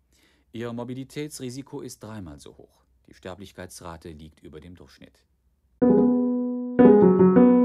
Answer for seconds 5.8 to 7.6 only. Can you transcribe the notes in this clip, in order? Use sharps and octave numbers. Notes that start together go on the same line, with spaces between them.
B3
G#3
B3
B3
G#3
F#3
F#3
B3